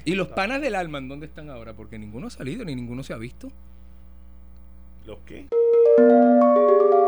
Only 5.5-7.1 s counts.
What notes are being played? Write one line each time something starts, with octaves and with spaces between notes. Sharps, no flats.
A#4
A#4
D5
B3
F5
D5
C#6
G#4
G4
D6
F5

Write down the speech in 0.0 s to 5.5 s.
¿Y los panas del alma en dónde están ahora? Porque ninguno ha salido ni ninguno se ha visto. ¿Los qué?